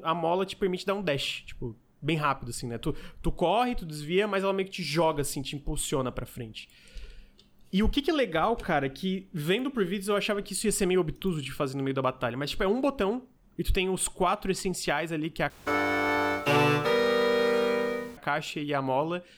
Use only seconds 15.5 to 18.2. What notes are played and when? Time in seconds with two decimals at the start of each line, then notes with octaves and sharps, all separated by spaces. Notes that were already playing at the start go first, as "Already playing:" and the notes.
15.67 G2 F4 A4 D5 F#5
16.46 B2 D3
16.85 E3 G3 B3 A#4